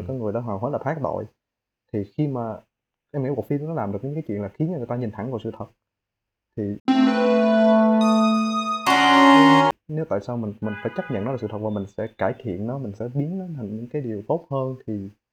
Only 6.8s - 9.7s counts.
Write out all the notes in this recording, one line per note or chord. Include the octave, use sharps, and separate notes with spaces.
A3 C4
B4
D#6
C#4 D4 F#4 A#5 C6
D#3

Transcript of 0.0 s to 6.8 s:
những cái người đó hầu hết là thoát tội thì khi mà em nghĩ bộ phim nó làm được những cái chuyện là khiến cho người ta nhìn thẳng vào sự thật thì